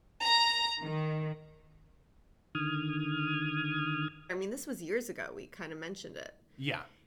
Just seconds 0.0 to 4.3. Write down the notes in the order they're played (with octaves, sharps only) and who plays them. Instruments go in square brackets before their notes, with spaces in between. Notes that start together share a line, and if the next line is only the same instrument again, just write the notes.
[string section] A#5
D#3
[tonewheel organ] D3 D#3 D#6 F6 G#6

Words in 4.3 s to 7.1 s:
I mean, this was years ago, we kind of mentioned it. Yeah.